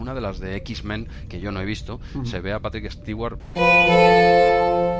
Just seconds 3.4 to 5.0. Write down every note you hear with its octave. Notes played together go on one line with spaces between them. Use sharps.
F3 B4
F3 A4